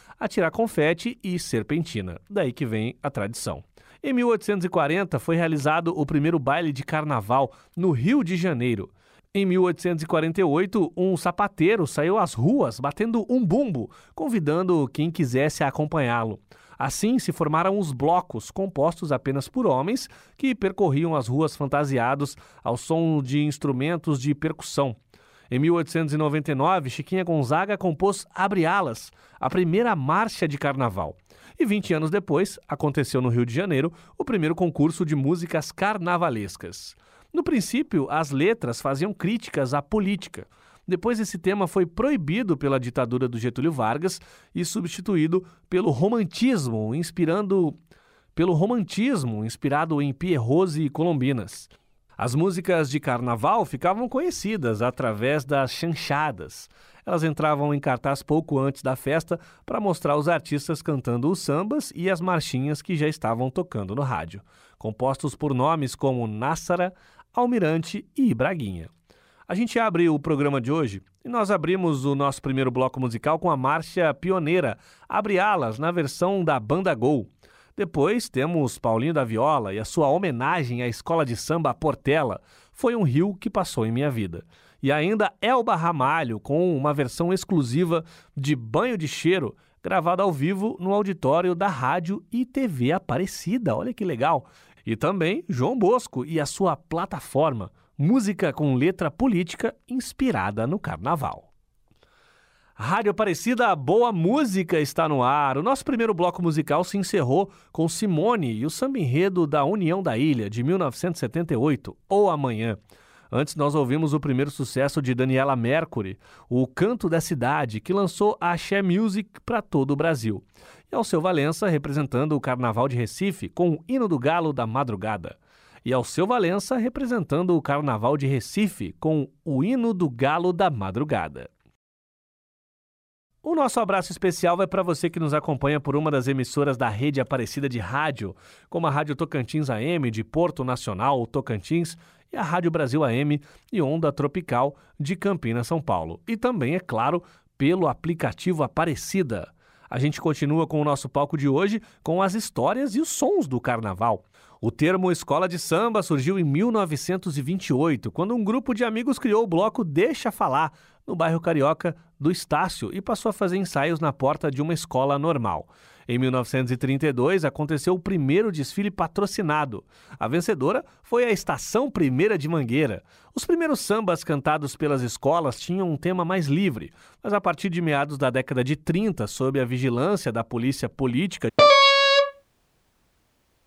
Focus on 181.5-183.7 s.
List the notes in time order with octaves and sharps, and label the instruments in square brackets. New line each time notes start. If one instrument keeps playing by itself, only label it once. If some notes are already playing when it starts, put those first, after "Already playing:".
[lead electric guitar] D5
C#5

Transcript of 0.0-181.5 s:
atirar confete e serpentina. Daí que vem a tradição. Em 1840 foi realizado o primeiro baile de carnaval no Rio de Janeiro. Em 1848, um sapateiro saiu às ruas batendo um bumbo, convidando quem quisesse acompanhá-lo. Assim se formaram os blocos, compostos apenas por homens, que percorriam as ruas fantasiados ao som de instrumentos de percussão. Em 1899, Chiquinha Gonzaga compôs Abre Alas, a primeira marcha de carnaval. E 20 anos depois, aconteceu no Rio de Janeiro o primeiro concurso de músicas carnavalescas. No princípio, as letras faziam críticas à política. Depois, esse tema foi proibido pela ditadura do Getúlio Vargas e substituído pelo romantismo, inspirando pelo romantismo inspirado em Pierrose e Colombinas. As músicas de carnaval ficavam conhecidas através das chanchadas. Elas entravam em cartaz pouco antes da festa para mostrar os artistas cantando os sambas e as marchinhas que já estavam tocando no rádio, compostos por nomes como Nássara, Almirante e Braguinha. A gente abre o programa de hoje e nós abrimos o nosso primeiro bloco musical com a marcha pioneira Abre Alas, na versão da Banda Gol. Depois temos Paulinho da Viola e a sua homenagem à escola de samba Portela. Foi um rio que passou em minha vida. E ainda Elba Ramalho com uma versão exclusiva de Banho de Cheiro, gravada ao vivo no auditório da Rádio e TV Aparecida. Olha que legal! E também João Bosco e a sua plataforma, música com letra política inspirada no carnaval. Rádio Aparecida, boa música está no ar. O nosso primeiro bloco musical se encerrou com Simone e o samba enredo da União da Ilha, de 1978, ou Amanhã. Antes nós ouvimos o primeiro sucesso de Daniela Mercury, O Canto da Cidade, que lançou a Axé Music para todo o Brasil. E Alceu Valença representando o Carnaval de Recife com o Hino do Galo da Madrugada. E Alceu Valença representando o Carnaval de Recife com o Hino do Galo da Madrugada. O nosso abraço especial vai para você que nos acompanha por uma das emissoras da rede Aparecida de Rádio, como a Rádio Tocantins AM de Porto Nacional, Tocantins, e a Rádio Brasil AM e Onda Tropical de Campinas, São Paulo. E também, é claro, pelo aplicativo Aparecida. A gente continua com o nosso palco de hoje com as histórias e os sons do carnaval. O termo escola de samba surgiu em 1928, quando um grupo de amigos criou o bloco Deixa Falar, no bairro carioca do Estácio, e passou a fazer ensaios na porta de uma escola normal. Em 1932, aconteceu o primeiro desfile patrocinado. A vencedora foi a Estação Primeira de Mangueira. Os primeiros sambas cantados pelas escolas tinham um tema mais livre, mas a partir de meados da década de 30, sob a vigilância da polícia política